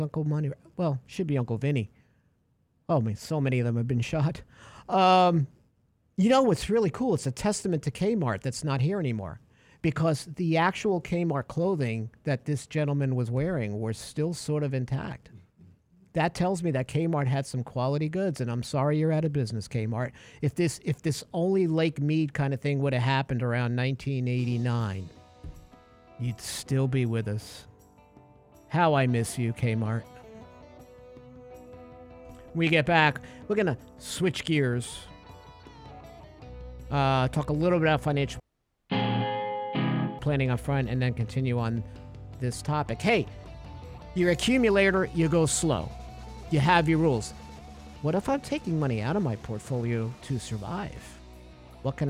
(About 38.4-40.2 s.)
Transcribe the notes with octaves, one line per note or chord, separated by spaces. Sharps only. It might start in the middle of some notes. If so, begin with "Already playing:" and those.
A#2 G3 C4 G#4 C5
C3 E3 G#3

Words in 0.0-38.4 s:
Uncle Money. Well, should be Uncle Vinny. Oh, man, so many of them have been shot. Um, you know what's really cool? It's a testament to Kmart that's not here anymore because the actual Kmart clothing that this gentleman was wearing was still sort of intact. That tells me that Kmart had some quality goods, and I'm sorry you're out of business, Kmart. If this if this only Lake Mead kind of thing would have happened around 1989, you'd still be with us. How I miss you, Kmart. When we get back, we're gonna switch gears. Uh, talk a little bit about financial